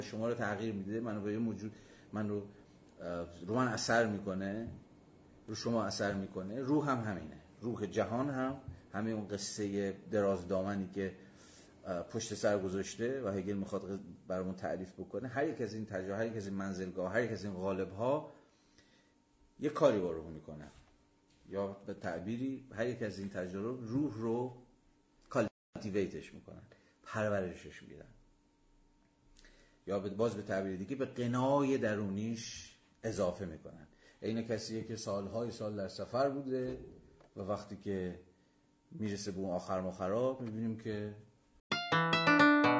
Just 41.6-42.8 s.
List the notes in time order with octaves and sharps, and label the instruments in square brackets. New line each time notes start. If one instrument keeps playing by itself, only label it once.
[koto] F5
E3
E5
D4
D4
B2